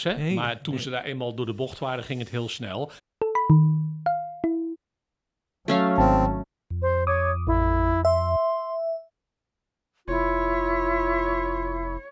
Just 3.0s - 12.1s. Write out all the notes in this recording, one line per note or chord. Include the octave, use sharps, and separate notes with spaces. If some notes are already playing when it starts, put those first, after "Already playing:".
A4
B5
D#3
F5
E4
F#3 A3 C#4 F5
G#1 C4 A5
F2
C5
C#5 D6 D#6
A1 E4
E5 C6
F1 E4 F4 C#5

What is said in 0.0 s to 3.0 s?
Hè? Nee, maar toen nee. ze daar eenmaal door de bocht waren, ging het heel snel.